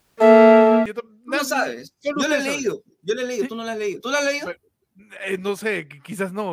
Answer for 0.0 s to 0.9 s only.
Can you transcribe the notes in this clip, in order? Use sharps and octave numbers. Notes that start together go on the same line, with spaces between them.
A#3 A4 E5